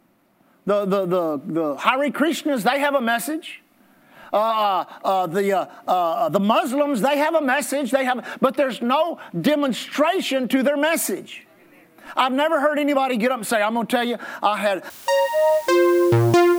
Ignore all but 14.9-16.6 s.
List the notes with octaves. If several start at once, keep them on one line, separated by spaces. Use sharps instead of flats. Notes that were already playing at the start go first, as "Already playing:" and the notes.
C#5 A#5
D#5
F4 C5
A#2
F4